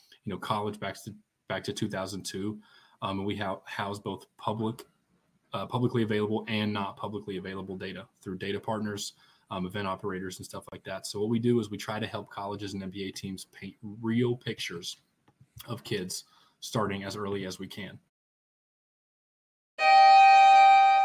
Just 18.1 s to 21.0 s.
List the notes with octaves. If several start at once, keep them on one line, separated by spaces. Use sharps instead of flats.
D#5 G5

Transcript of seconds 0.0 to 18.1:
You know, college back to back to 2002. Um, and we have house both public, uh, publicly available and not publicly available data through data partners, um, event operators, and stuff like that. So what we do is we try to help colleges and NBA teams paint real pictures of kids starting as early as we can.